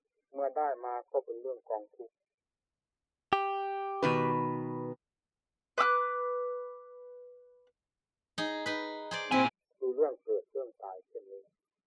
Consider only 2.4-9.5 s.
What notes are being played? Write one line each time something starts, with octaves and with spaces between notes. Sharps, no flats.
G4
B2 D#3 B4
B4 D6 E6 F#6
D#4 G#4
D#4 B4
G#4 C5 D5
A#2 C4 C#4 E4 G#5